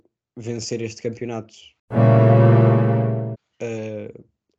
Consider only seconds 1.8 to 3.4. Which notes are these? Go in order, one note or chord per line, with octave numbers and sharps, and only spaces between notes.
A#2 C#3 E3 G3 A3 A#3